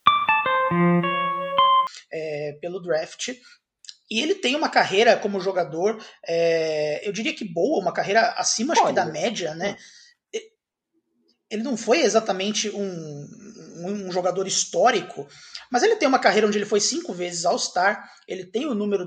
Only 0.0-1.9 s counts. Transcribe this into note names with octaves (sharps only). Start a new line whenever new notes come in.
D6
A5
C5
F3
C#5
C6